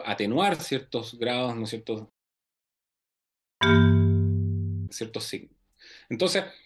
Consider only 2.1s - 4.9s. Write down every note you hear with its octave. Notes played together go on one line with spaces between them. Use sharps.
G2 E3 A#3 G4 F6